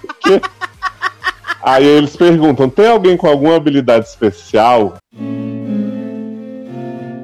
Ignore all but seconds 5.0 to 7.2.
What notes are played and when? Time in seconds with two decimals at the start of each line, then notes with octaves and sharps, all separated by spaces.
5.13 A#2 A3 C#4
5.62 G#3 C4
5.94 A3
6.34 C4
6.68 C3 A#3 F4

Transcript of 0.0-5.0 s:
que? Aí eles perguntam: tem alguém com alguma habilidade especial?